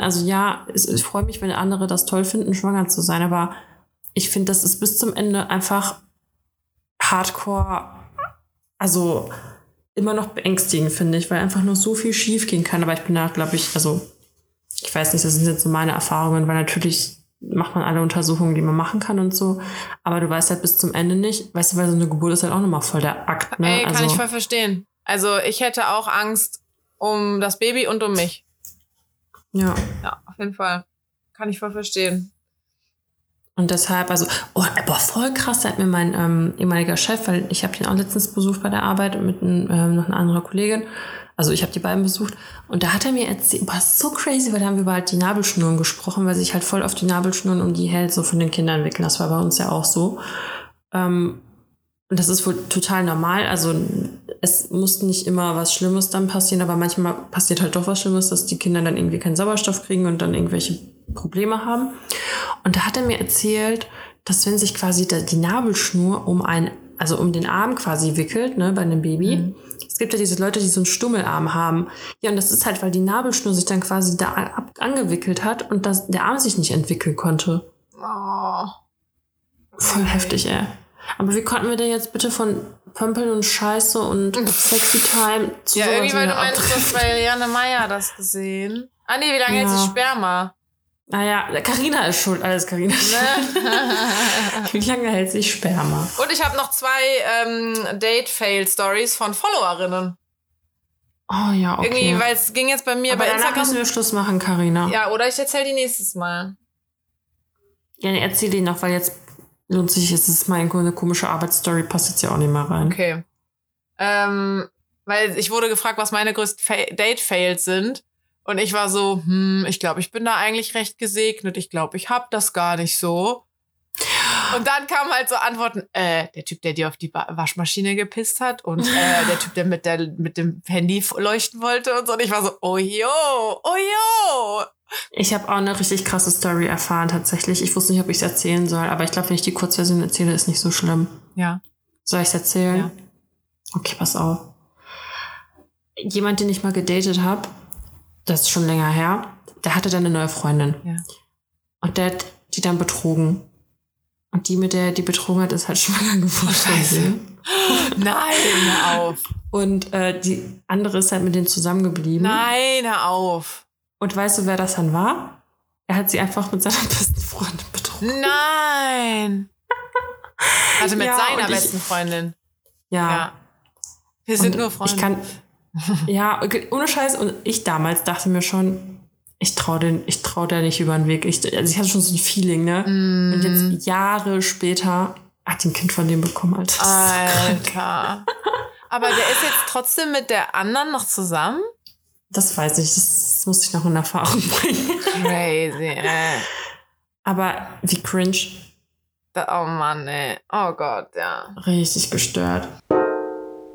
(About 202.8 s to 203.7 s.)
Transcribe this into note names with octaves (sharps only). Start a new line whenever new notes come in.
D#4 F#4 A4 A#4 C5 D#5